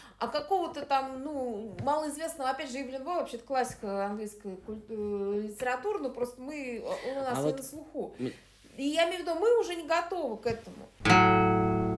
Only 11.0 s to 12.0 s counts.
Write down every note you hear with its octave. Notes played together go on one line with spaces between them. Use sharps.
A2 F#3